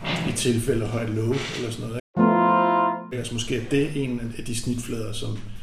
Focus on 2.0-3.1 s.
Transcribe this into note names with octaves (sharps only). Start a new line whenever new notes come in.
F3 A3 B3 E4 F4 C5 A#5